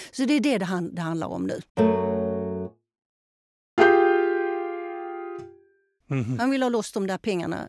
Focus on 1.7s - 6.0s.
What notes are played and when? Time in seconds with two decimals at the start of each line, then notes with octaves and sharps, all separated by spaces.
1.77 F#2 F#3 A3
3.78 F4 G4 G#4 G5 G6